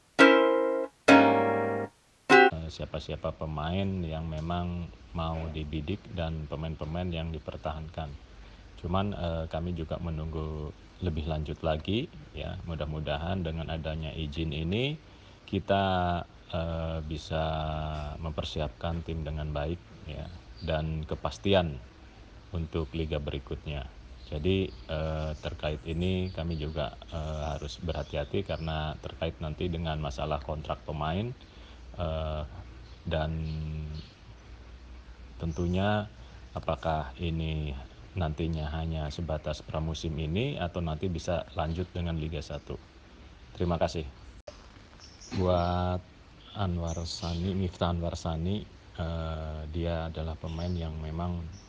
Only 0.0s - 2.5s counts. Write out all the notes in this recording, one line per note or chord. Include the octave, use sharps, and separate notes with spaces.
C#4 E4 A#4 C5
G#2 G3 A#3 C#4
C4 F#4 G4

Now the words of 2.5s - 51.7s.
siapa-siapa pemain yang memang mau dibidik dan pemain-pemain yang dipertahankan. Cuman kami juga menunggu lebih lanjut lagi ya. Mudah-mudahan dengan adanya izin ini kita bisa mempersiapkan tim dengan baik ya dan kepastian untuk liga berikutnya. Jadi eh, terkait ini kami juga eh, harus berhati-hati karena terkait nanti dengan masalah kontrak pemain eh, dan tentunya apakah ini nantinya hanya sebatas pramusim ini atau nanti bisa lanjut dengan Liga 1. Terima kasih. Buat Anwar Sani, Miftah Anwar Sani, eh, dia adalah pemain yang memang